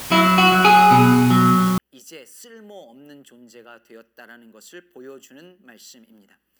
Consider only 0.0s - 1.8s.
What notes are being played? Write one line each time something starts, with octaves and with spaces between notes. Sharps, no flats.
F#3 E4
F#4
F#3
G#4
B2
F#3